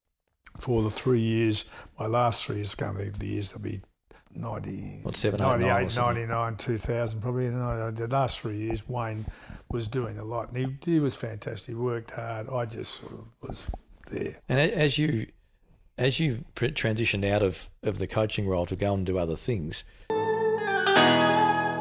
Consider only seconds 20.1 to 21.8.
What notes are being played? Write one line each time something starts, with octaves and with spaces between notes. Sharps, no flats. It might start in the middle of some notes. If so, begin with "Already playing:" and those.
Already playing: A1 G#2 A4
G#4
G4
F#4
G4
E2 B2 G#3 B3 D#4 G#4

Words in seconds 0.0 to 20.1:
for the three years, my last three years going to be the years they'll be 90, what, seven, 98, 99, 2000, probably. The last three years, Wayne was doing a lot, and he, he was fantastic. He worked hard. I just sort of was there. And as you as you transitioned out of, of the coaching role to go and do other things,